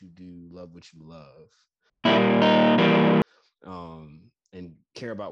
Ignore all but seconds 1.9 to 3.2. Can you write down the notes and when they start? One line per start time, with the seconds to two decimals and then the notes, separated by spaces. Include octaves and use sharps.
2.05 A#2 G3 A#3 E4
2.42 D#4
2.78 E3 G3 A#3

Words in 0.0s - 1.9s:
you do, love what you love,